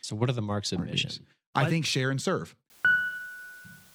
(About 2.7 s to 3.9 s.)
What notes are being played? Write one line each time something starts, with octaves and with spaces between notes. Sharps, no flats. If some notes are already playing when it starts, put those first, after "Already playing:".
F#6